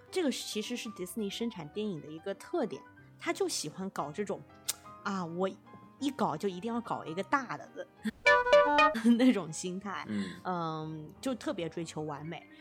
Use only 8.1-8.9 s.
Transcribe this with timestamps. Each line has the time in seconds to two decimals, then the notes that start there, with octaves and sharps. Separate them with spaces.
8.26 B4 D5
8.45 B4
8.53 D5
8.65 D4
8.78 D#5